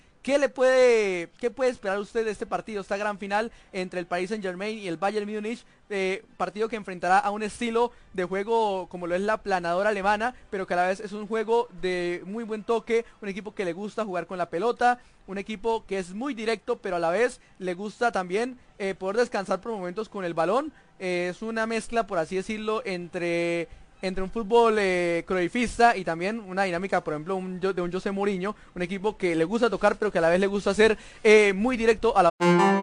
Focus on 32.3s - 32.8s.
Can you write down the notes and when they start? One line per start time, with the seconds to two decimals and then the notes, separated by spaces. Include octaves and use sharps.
32.41 F3
32.58 G3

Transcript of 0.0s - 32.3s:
¿Qué le puede, qué puede esperar usted de este partido, esta gran final entre el Paris Saint Germain y el Bayern Múnich? Eh, partido que enfrentará a un estilo de juego como lo es la planadora alemana, pero que a la vez es un juego de muy buen toque, un equipo que le gusta jugar con la pelota, un equipo que es muy directo, pero a la vez le gusta también eh, poder descansar por momentos con el balón. Eh, es una mezcla, por así decirlo, entre entre un fútbol eh, y también una dinámica, por ejemplo, un de un José Mourinho, un equipo que le gusta tocar pero que a la vez le gusta ser eh, muy directo a la